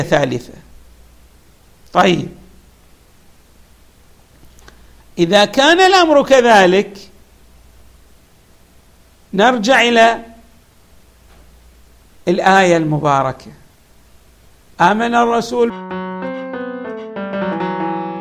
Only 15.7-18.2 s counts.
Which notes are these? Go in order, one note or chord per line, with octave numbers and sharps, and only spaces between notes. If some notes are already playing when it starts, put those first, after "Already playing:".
Already playing: F#3
F#3
C4
B3
A3
G3
G3
F#3
E3
F#3
E3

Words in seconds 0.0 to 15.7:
ثالثة. طيب. إذا كان الأمر كذلك نرجع إلى الآية المباركة. آمن الرسول